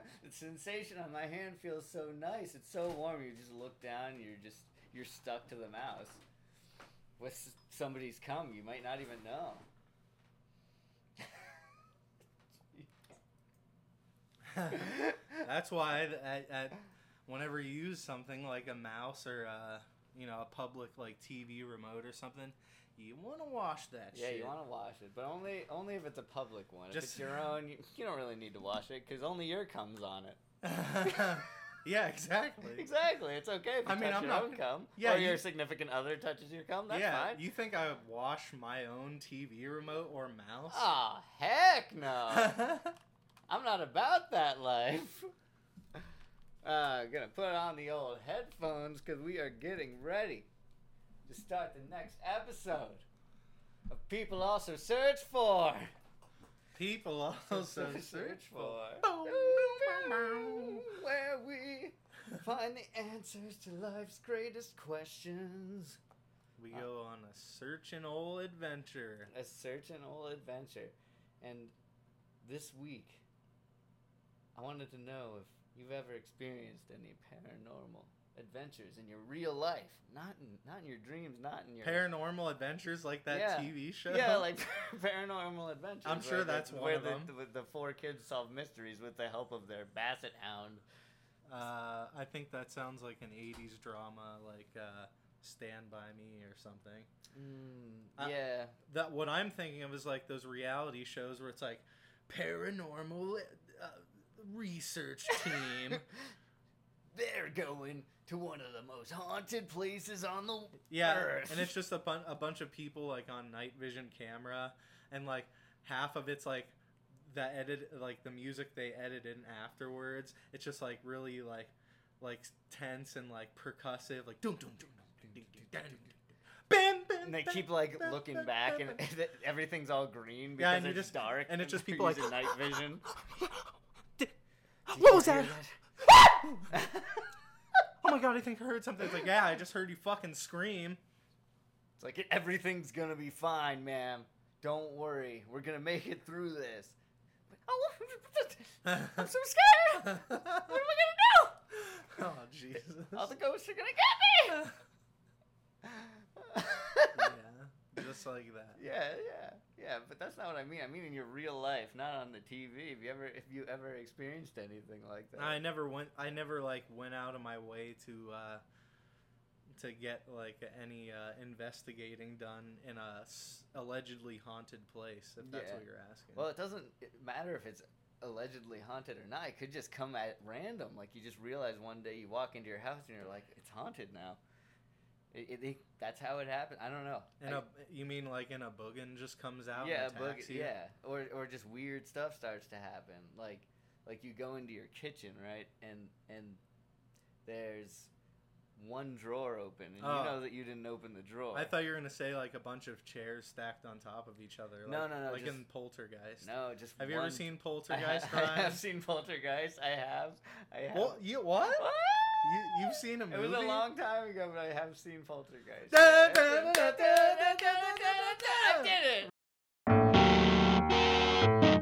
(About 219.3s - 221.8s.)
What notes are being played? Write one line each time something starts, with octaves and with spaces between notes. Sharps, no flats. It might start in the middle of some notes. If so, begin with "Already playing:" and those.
A#1 A2
D#2 F#3 A3
F#4 A#4
A2
F#2 A3 D#4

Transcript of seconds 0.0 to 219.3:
the sensation on my hand feels so nice. It's so warm. You just look down. You're just you're stuck to the mouse. With somebody's cum, you might not even know. That's why at, at, whenever you use something like a mouse or uh, you know a public like TV remote or something, you want to wash that Yeah, shit. you want to wash it, but only only if it's a public one. if it's your own, you, you don't really need to wash it because only your comes on it. yeah, exactly. Exactly, it's okay if you I mean, touch I'm your not own cum. Yeah, or your you- significant other touches your cum. That's yeah, fine. you think I would wash my own TV remote or mouse? Oh heck no! I'm not about that life. Uh, gonna put on the old headphones because we are getting ready to start the next episode of People Also Search For. People also search for. Where we find the answers to life's greatest questions. We go on a searching old adventure. A search and old adventure. And this week, I wanted to know if you've ever experienced any paranormal adventures in your real life. Not in not in your dreams, not in your Paranormal adventures like that Yeah. TV show. Yeah, like paranormal adventures. I'm sure where the- that's one where of the, them. The, the four kids solve mysteries with the help of their basset hound. Uh, I think that sounds like an '80s drama, like uh, Stand by Me or something. Mm, Uh, yeah. That what I'm thinking of is like those reality shows where it's like paranormal uh, research team. They're going to one of the most haunted places on the yeah, earth. and it's just a, bun- a bunch of people like on night vision camera, and like half of it's like the edit, like the music they edited in afterwards. It's just like really like like tense and like percussive, like dum dum dum dum bam bam. and they keep like looking back, and everything's all green because yeah, it's just, dark, and it's just people like night vision. What was that? that? Oh my god, I think I heard something. It's like, yeah, I just heard you fucking scream. It's like everything's gonna be fine, ma'am. Don't worry, we're gonna make it through this. Oh, I'm so scared. What am I gonna do? Oh Jesus. All the ghosts are gonna get me. yeah, just like that. Yeah, yeah, yeah. But that's not what I mean. I mean in your real life, not on the TV. Have you ever, if you ever experienced anything like that? I never went. I never like went out of my way to uh, to get like any uh, investigating done in a s- allegedly haunted place. If that's Yeah. what you're asking. Well, it doesn't matter if it's allegedly haunted or not. It could just come at random. Like you just realize one day you walk into your house and you're like, it's haunted now. It, it, that's how it happened. I don't know. in I- a, you mean like in a boogan just comes out? yeah, and boog- attacks you? yeah, or or just weird stuff starts to happen. Like like you go into your kitchen, right, and and there's one drawer open, and oh. you know that you didn't open the drawer. I thought you were gonna say like a bunch of chairs stacked on top of each other. Like, no, no, no. Like just, in Poltergeist. No, just. Have one... you ever seen Poltergeist? I, ha- I have seen Poltergeist. I have. I have. Well, you what? what? You, you've seen a movie? It was a long time ago, but I have seen Poltergeist. I did it.